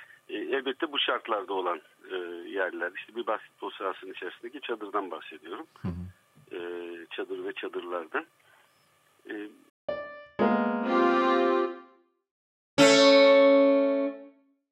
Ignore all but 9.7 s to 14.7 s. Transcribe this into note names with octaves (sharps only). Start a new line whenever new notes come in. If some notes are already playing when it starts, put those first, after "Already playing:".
D5
G#3 A#3 B3
C4 F4 G4
A3 C#4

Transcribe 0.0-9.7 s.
E, elbette bu şartlarda olan e, yerler. İşte bir basketbol sahasının içerisindeki çadırdan bahsediyorum. Hı hı. E, çadır ve çadırlardan. E,